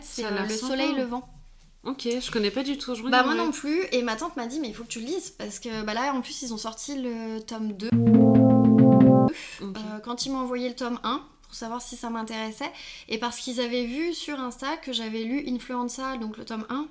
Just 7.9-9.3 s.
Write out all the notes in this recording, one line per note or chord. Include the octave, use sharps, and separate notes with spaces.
A#2 A#3
A3
C4
A#2
A#2 C4
A3
A3
C3 C4
G3
C4
C3